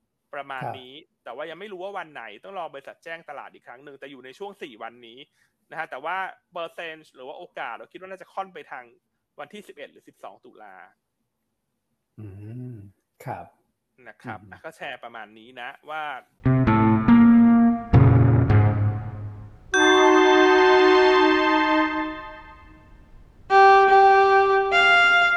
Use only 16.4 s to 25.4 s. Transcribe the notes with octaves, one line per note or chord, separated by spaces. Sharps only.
C3
A2
A#3
F2 A#2 C#3
G#2
D#4 F#4 A5 C6 G6
G4
G4
F5